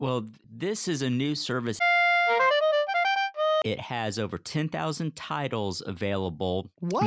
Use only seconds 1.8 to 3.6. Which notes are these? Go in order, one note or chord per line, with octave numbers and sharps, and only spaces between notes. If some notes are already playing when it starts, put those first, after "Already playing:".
Already playing: F5
A#4
C5
D5
D#5
D5
G5
F5
G5
G5
D#5